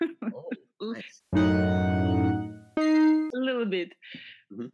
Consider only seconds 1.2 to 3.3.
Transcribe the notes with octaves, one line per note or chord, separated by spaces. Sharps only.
F#2 A2 D#4 F#5
D#4 C7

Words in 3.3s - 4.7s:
a little bit, mm-hmm.